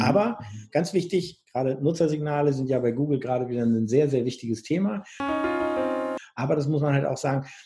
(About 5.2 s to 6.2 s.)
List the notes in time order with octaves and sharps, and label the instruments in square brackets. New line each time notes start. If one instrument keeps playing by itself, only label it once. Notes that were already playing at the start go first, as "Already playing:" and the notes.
Already playing: [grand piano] C#4
D#4
F4
D#4
C4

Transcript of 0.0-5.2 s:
Aber ganz wichtig, gerade Nutzersignale sind ja bei Google gerade wieder ein sehr, sehr wichtiges Thema.